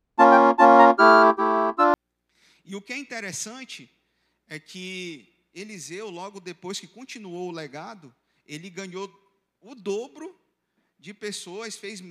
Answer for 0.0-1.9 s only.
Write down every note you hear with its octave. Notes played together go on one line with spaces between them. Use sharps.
A#3 C#4 F4 A5
G5
A#3 C#4 F4 A5
A#5
A3 E4 G4 F6
A3 E4 G4
D4 F4 E6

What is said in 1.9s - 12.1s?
E o que é interessante é que Eliseu, logo depois que continuou o legado, ele ganhou o dobro de pessoas, fez